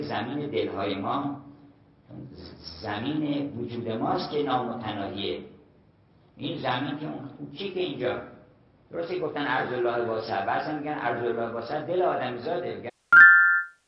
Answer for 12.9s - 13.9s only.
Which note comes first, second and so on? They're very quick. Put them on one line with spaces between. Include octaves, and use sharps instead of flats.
F6 G6 A6